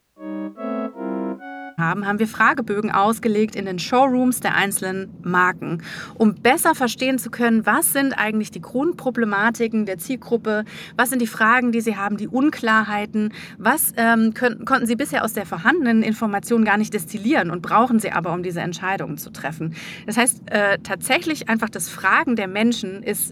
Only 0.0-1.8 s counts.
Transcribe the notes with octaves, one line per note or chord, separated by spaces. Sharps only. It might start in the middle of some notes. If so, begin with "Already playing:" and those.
G3 D#4 C#5
A3 B3 C4 C#5 E5
G3 C4 E4 F4 A#4
C#4 F#5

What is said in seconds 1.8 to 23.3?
haben, haben wir Fragebögen ausgelegt in den Showrooms der einzelnen Marken, um besser verstehen zu können, was sind eigentlich die Grundproblematiken der Zielgruppe, was sind die Fragen, die sie haben, die Unklarheiten, was ähm, können, konnten sie bisher aus der vorhandenen Information gar nicht destillieren und brauchen sie aber, um diese Entscheidungen zu treffen. Das heißt, äh, tatsächlich einfach das Fragen der Menschen ist...